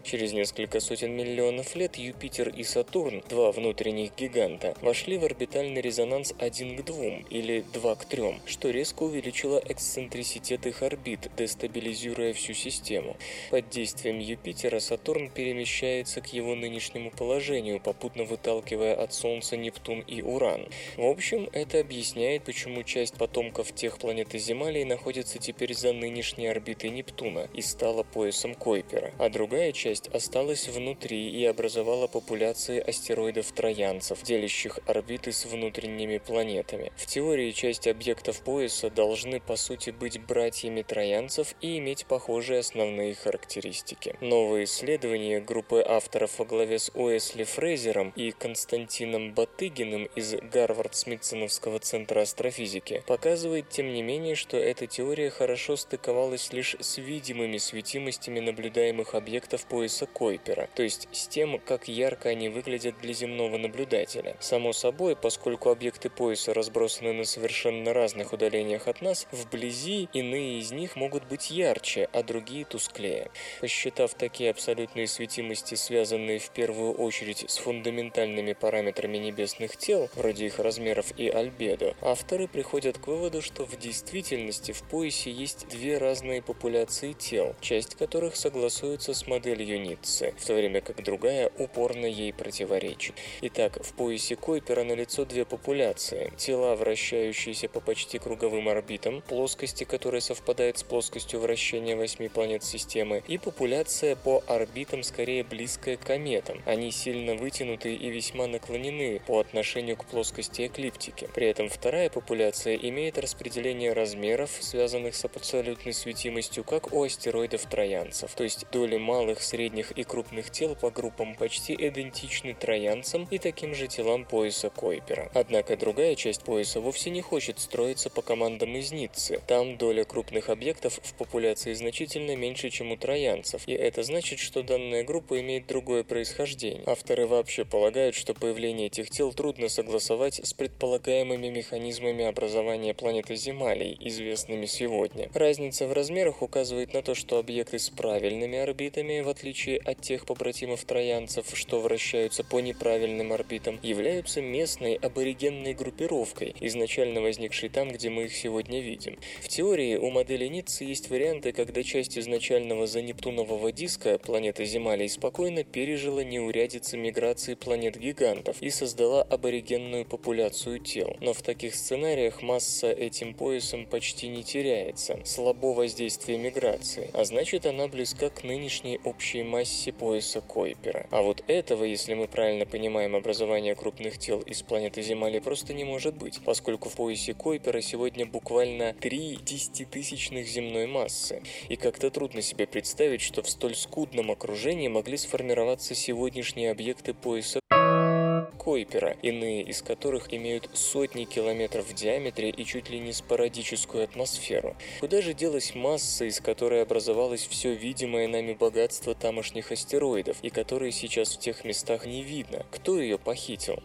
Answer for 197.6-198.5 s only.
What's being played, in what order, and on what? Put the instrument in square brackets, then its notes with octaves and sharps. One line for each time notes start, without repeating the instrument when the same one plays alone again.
[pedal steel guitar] E3 D#5 E5 [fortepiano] C#5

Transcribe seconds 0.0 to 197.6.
Через несколько сотен миллионов лет Юпитер и Сатурн, два внутренних гиганта, вошли в орбитальный резонанс один к двум или два к трем, что резко увеличило эксцентриситет их орбит, дестабилизируя всю систему. Под действием Юпитера Сатурн перемещается к его нынешнему положению, попутно выталкивая от Солнца Нептун и Уран. В общем, это объясняет, почему часть потомков тех планет и Земалей находится теперь за нынешней орбитой Нептуна и стала поясом Койпера, а другая часть осталась внутри и образовала популяции астероидов-троянцев, делящих орбиты с внутренними планетами. В теории часть объектов пояса должны по сути быть братьями троянцев и иметь похожие основные характеристики. Новые исследования группы авторов во главе с Уэсли Фрейзером и Константином Батыгиным из Гарвард-Смитсоновского центра астрофизики показывает, тем не менее, что эта теория хорошо стыковалась лишь с видимыми светимостями наблюдаемых объектов пояса Койпера, то есть с тем, как ярко они выглядят для земного наблюдателя. Само собой, поскольку объекты пояса разбросаны на совершенно разных удалениях от нас, вблизи иные из них могут быть ярче, а другие тусклее. Посчитав такие абсолютные светимости, связанные в первую очередь с фундаментальными параметрами небесных тел, вроде их размеров и альбедо, авторы приходят к выводу, что в действительности в поясе есть две разные популяции тел, часть которых согласуется с моделью Ницце, в то время как другая упорно ей противоречит. Итак, в поясе Койпера налицо две популяции. Тела, вращающиеся по почти круговым орбитам, плоскости, которые совпадают с плоскостью вращения восьми планет системы, и популяция по орбитам, скорее близкая к кометам. Они сильно вытянуты и весьма наклонены по отношению к плоскости эклиптики. При этом вторая популяция имеет распределение размеров, связанных с абсолютной светимостью, как у астероидов-троянцев, то есть доли малых, средних и крупных тел по группам почти идентичны троянцам и таким же телам пояса Койпера. Однако другая часть пояса вовсе не хочет строиться по командам из Ниццы. Там доля крупных объектов в популяции значительно меньше, чем у троянцев, и это значит, что данная группа имеет другое происхождение. Авторы вообще полагают, что появление этих тел трудно согласовать с предполагаемыми механизмами образования планеты Земалей, известными сегодня. Разница в размерах указывает на то, что объекты с правильными орбитами, в отличие от тех побратимов троянцев, что вращаются по неправильным орбитам, являются местной аборигенной группировкой, изначально возникшей там, где мы их сегодня видим. В теории у модели Ниццы есть варианты, когда часть изначального занептунового диска планеты Земалей спокойно пережила неурядицы миграции планет-гигантов и создала аборигенную популяцию тел. Но в таких сценариях масса этим поясом почти не теряется, слабо воздействие миграции, а значит она близка к нынешней общей массе пояса Койпера. А вот этого, если мы правильно понимаем образование крупных тел из планеты Земали, просто не может быть, поскольку в поясе Койпера сегодня буквально 3 десятитысячных земной массы. И как-то трудно себе представить, что в столь скудном окружении могли сформироваться сегодняшние объекты пояса